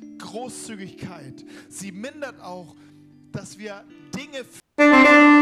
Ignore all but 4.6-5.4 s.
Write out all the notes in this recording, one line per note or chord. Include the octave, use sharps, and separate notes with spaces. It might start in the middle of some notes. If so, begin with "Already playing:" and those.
D4
C4
D4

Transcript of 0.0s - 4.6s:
Großzügigkeit. Sie mindert auch, dass wir Dinge